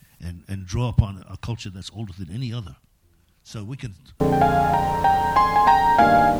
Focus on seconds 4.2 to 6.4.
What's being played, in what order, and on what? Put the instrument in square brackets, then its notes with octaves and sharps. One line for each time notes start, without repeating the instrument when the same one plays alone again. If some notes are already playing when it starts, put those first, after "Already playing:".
Already playing: [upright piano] F2 D3 G#3
[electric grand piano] G5
F5 G#5
G5 A#5
G5 A#5
G#5 C6
G#5
G5 A#5
[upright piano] G2 D#3 A#3 [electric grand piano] F5 G#5